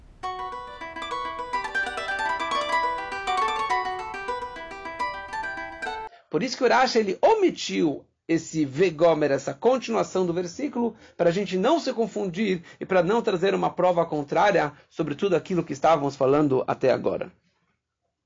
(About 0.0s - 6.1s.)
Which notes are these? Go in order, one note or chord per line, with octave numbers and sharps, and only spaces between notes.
F#4 C#6
B4
B4
D5
E4
E4
D6
B4 C#6
E4
B4
G4 B5
A5
D5
G5
G4 F#5
D5 E5
G5
G4
A5
E4 B5
E4 D6
C#6
D5
D6
E4 B5
B4
G4
G4
F#4 D6
C#6
A4
D6
C#5 C#6
F#4 B5
F#4
A4
G4
B4
B4
E4
G4
E4
D5 B5
G4
G4 A5
E4 G5
E4
E4
G5
A4 F#5